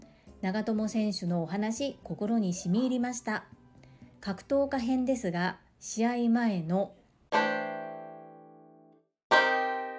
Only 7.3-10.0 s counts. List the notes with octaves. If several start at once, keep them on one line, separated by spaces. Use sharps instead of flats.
E3 A3 D4 G4 C5
C4 D#4 G4 A#4